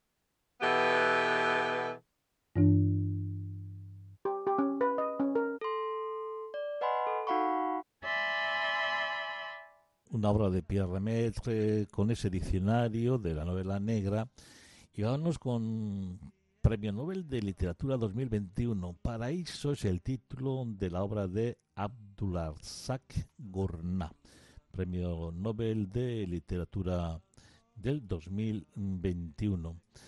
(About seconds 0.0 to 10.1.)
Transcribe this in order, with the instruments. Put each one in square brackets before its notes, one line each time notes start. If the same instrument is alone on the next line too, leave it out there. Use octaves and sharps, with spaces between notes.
[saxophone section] B2 E3 B3 G4 A4
[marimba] G2 E3 D4
[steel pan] G4
G4
C#4
B4
D#5
C#4
A#4
[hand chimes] A4 C6
D5
B4 D#5 F#5 G#5 B5 C6
A4
D#4 F#4 F5 F#5 B5 C#6
[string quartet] D5 E5 G#5 B5 C6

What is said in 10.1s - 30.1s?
una obra de Pierre Lemaitre, con ese diccionario de la novela negra, y vamos con Premio Nobel de Literatura 2021. Paraíso es el título de la obra de Abdulrazak Gurnah, Premio Nobel de Literatura del 2021.